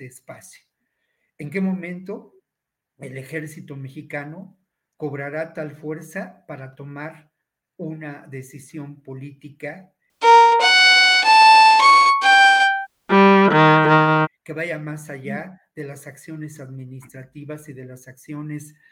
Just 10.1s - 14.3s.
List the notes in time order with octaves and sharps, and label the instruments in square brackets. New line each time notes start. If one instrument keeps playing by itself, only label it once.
[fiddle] A#4
F#5
A5
C#6
G5
[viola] G3
D#3
D#3